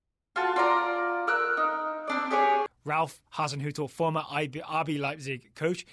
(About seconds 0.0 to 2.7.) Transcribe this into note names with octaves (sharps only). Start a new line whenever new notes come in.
F4 F#4 A5
F4 D5 A#5
A#4 E6 F#6
D#4
C4 D4 D5
G4 G#4 C#5 G#5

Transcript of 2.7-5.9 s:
Ralph Hasenhüttl, former IB, RB Leipzig coach.